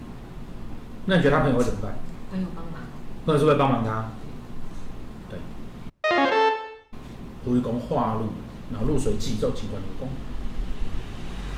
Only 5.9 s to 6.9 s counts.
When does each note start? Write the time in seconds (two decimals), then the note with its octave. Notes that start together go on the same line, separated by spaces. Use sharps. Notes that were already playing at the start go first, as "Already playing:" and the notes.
6.04 D#5
6.11 F4
6.18 C#4
6.25 C5
6.32 A4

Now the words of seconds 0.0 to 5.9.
那你觉得他朋友会怎么办？朋友帮忙。朋友是不是帮忙他？对，